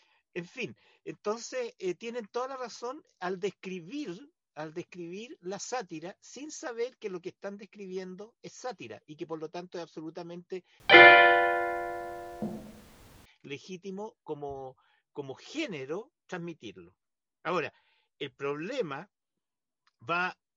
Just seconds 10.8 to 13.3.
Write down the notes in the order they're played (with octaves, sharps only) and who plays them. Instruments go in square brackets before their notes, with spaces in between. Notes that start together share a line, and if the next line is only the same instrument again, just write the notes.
[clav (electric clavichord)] F4 B4 D5 G5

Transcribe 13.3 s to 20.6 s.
legítimo como, como género transmitirlo. Ahora, el problema va